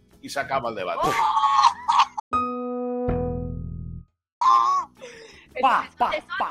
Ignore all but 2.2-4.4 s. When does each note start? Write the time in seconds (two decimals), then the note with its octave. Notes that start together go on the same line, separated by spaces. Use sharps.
2.33 B3 D#6
3.08 E1 E2 A2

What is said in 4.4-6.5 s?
eso, hace